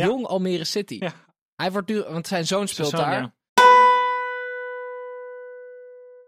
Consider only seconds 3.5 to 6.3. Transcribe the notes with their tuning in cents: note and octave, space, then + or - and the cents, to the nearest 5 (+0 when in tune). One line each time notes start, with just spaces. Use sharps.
B4 +10